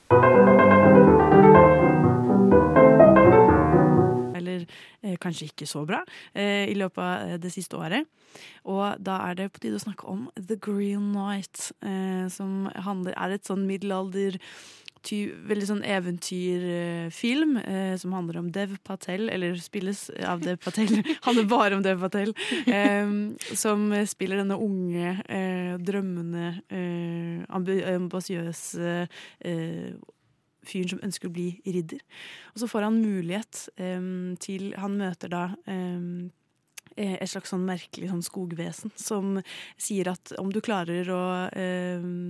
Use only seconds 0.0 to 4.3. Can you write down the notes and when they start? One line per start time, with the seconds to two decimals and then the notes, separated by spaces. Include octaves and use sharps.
0.11 B2 B4
0.23 C5
0.34 G3 B4
0.38 B3
0.47 C5
0.59 G2 C5
0.71 C5
0.83 D#3 G3 C4 C5
0.95 B4
1.07 D#2 A4
1.19 G4
1.31 D#3 G3 G4
1.43 A4
1.55 D#2 C5
1.79 D#3 F#3 B3
2.03 B2
2.27 G3 B3
2.51 D#2 B4
2.75 D#3 A3 C4 C5
2.99 C2 D#5
3.16 C5
3.24 B2 F#3
3.32 A4
3.48 D#2
3.72 D#3 F#3 B3
3.97 B2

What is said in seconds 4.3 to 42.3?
eller eh, kanskje ikke så bra eh, i løpet av eh, det siste året. Og da er det på tide å snakke om The Green Knight, eh, som handler, er et sånn middelalder ty, veldig sånn eventyrfilm eh, som handler om Dev Patel, eller spilles av Dev Patel. handler bare om Dev Patel. Eh, som spiller denne unge, eh, drømmende, eh, ambi- ambisiøse eh, fyren som ønsker å bli ridder. Og så får han mulighet til Han møter da et slags sånn merkelig sånn skogvesen som sier at om du klarer å eh,